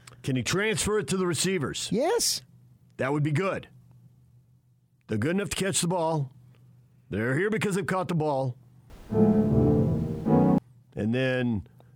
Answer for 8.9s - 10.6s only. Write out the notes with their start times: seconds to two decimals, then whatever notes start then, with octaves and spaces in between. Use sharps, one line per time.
9.10 D2 A2 F3 F#3 G#3 A3
9.48 F1 D2 G#2 C3 E3
9.90 D#2
10.26 F#2 D#3 F#3 A3 B3 C#4